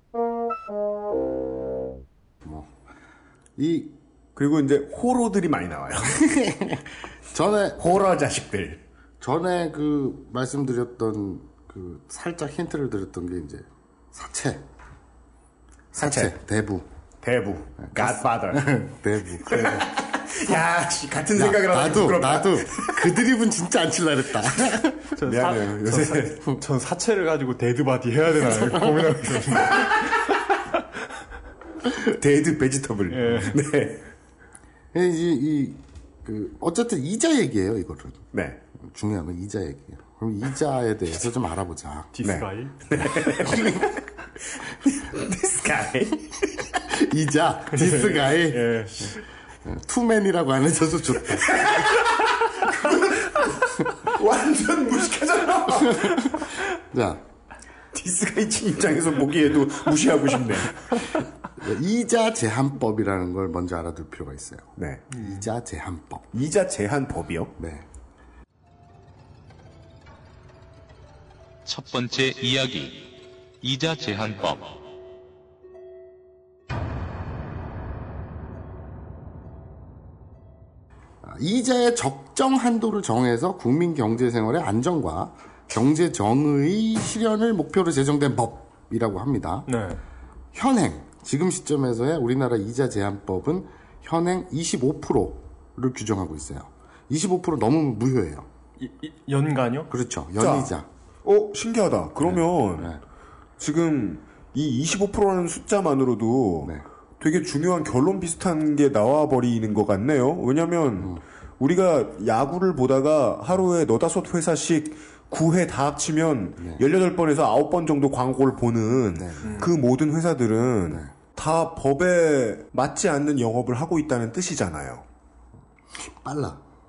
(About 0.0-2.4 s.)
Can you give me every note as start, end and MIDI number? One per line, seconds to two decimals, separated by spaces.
0.15 0.46 58
0.50 0.67 88
0.68 1.08 56
1.11 1.97 36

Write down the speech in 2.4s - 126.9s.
뭐. 이 그리고 이제 호로들이 많이 나와요. 전에 호러 자식들. 전에 그 말씀드렸던 그 살짝 힌트를 드렸던 게 이제 사채. 사채. 대부. 대부. Godfather. 대부. 야, 씨, 같은 생각을 하는 나도 나도 그 드립은 진짜 안 칠라 그랬다. 전 미안해요. 요새- 전, 전 사채를 가지고 dead body 해야 되나 고민하고 있었는데. dead vegetable. 네. 이, 이, 그, 어쨌든 이자 얘기예요, 이거는. 네. 중요한 건 이자 얘기예요. 그럼 이자에 대해서 좀 알아보자. 디스가이. This guy. 이자, 디스가이, 예. 투맨이라고 안 해줘서 좋다. 완전 무식하잖아. 자, 디스가이치 입장에서 보기에도 무시하고 싶네. 이자 제한법이라는 걸 먼저 알아둘 필요가 있어요. 네. 이자 제한법. 이자 제한 법이요? 네. 첫 번째 이야기. 이자 제한법. 이자의 적정 한도를 정해서 국민 경제 생활의 안정과 경제 정의의 실현을 목표로 제정된 법이라고 합니다. 네. 현행 지금 시점에서의 우리나라 이자 제한법은 현행 25%를 규정하고 있어요. 25% 너무 무효예요. 이- 이- 연간요? 그렇죠. 연이자. 어, 신기하다. 그러면 네. 지금 이 25%라는 숫자만으로도 네. 되게 중요한 결론 비슷한 게 나와 버리는 것 같네요. 왜냐면 음. 우리가 야구를 보다가 하루에 너다섯 회사씩 9회 다 합치면 네. 18번에서 9번 정도 광고를 보는 그 모든 회사들은 네. 다 법에 맞지 않는 영업을 하고 있다는 뜻이잖아요. 빨라.